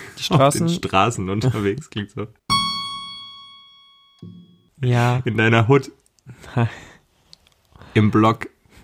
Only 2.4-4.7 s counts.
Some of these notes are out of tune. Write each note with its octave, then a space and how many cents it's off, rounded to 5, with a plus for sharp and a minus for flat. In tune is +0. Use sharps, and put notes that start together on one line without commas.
C#6 +0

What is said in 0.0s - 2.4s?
die Auf Straßen. den Straßen unterwegs, klingt so.